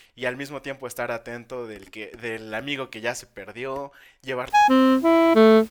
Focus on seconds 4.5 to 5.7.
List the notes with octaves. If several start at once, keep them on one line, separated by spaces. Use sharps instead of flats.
G#5
C4
E4
A3